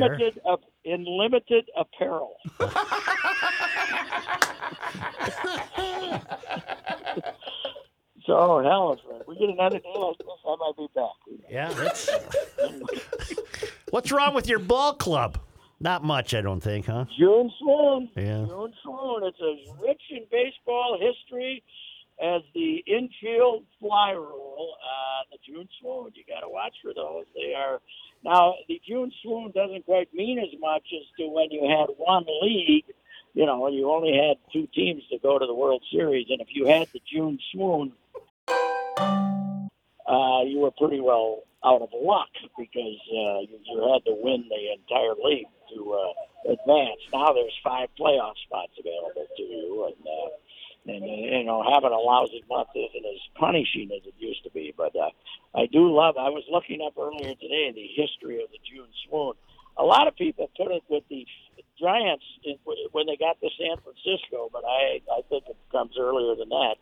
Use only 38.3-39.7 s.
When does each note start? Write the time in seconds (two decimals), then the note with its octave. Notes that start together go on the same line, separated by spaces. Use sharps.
38.48 C4 B4 G5
38.97 C#3 F#3 G3 D5